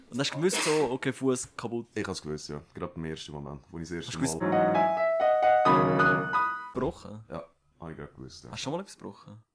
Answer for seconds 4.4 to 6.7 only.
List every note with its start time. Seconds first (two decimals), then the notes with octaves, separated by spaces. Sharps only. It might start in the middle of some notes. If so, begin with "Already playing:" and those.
Already playing: A1 G#2 F#3
4.52 D#5 F#5
4.74 E5 G#5
4.97 E5
5.20 D#5 F#5
5.42 D#5 F#5
5.65 E1 D#2 C#3 F#3 B5 D#6
5.99 D#6 F#6
6.33 B5 D#6